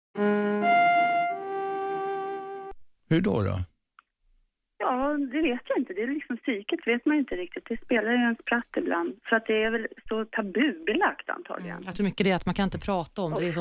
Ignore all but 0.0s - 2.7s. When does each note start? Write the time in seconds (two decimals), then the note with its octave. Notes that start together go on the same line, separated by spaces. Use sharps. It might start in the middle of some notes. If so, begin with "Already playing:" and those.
0.17 G#3
0.64 F5
1.34 G4